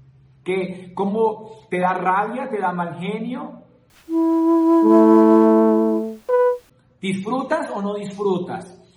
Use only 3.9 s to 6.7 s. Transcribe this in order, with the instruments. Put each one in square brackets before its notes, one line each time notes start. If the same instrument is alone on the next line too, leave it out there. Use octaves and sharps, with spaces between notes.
[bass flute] E4
[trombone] A3
B4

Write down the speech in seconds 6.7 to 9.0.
¿Disfrutas o no disfrutas?